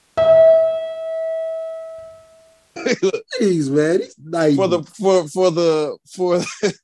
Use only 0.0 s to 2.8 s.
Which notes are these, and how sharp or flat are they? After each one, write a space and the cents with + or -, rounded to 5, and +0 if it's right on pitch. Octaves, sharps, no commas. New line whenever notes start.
E5 -30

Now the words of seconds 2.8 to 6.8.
look. He's man. He's 90. for the for for the for.